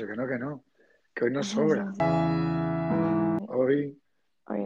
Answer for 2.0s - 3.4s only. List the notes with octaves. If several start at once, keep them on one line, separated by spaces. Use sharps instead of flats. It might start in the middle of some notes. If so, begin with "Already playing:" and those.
Already playing: E2 C#3 E3 E5 G#5
G#2 E3